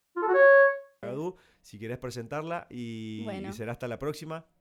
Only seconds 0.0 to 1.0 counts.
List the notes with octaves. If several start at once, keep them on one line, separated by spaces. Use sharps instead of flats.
F4
A4
F#4
C#5